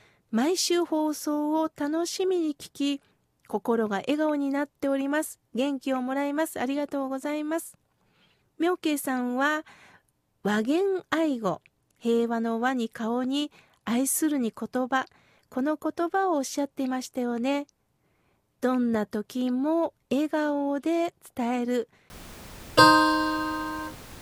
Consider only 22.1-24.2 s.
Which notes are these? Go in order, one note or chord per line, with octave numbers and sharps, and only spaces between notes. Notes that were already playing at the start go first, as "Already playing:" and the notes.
D#4 C5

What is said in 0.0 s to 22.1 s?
毎週放送を楽しみに聞き、心が笑顔になっております。元気をもらいます。ありがとうございます。妙慶さんは、和言愛語、平和の和に顔に愛するに言葉、この言葉をおっしゃっていましたよね。どんな時も笑顔で伝える。